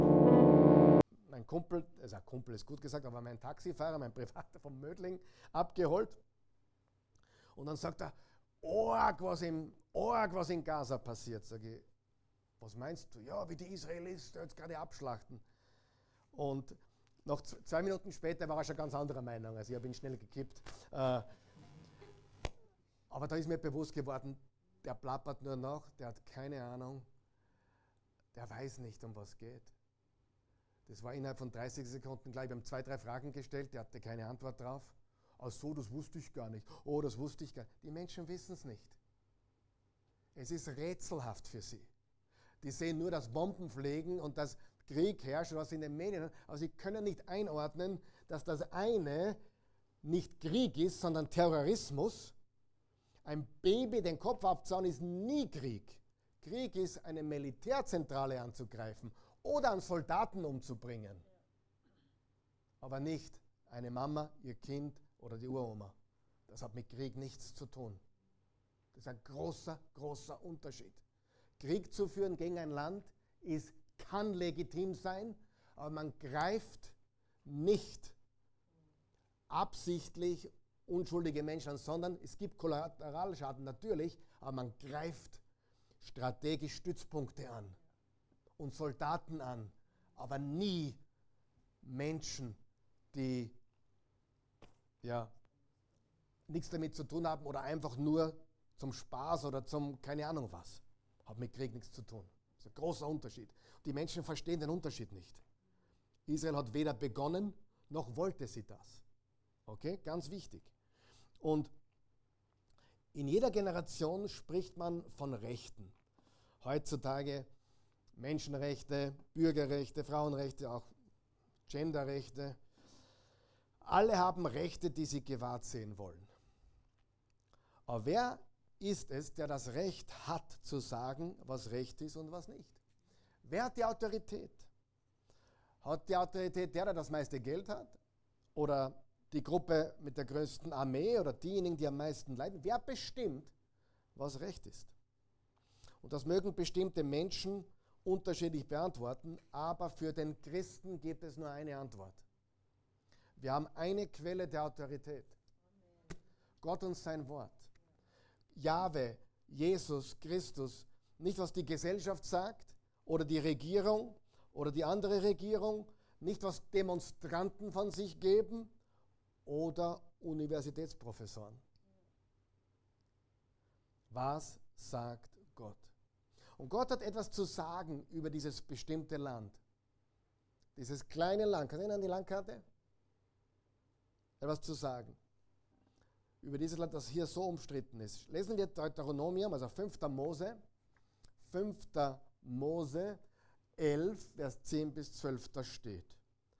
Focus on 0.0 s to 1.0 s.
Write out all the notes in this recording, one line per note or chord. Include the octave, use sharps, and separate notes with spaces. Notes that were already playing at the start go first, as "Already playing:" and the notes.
Already playing: D#2 D3 F3
B3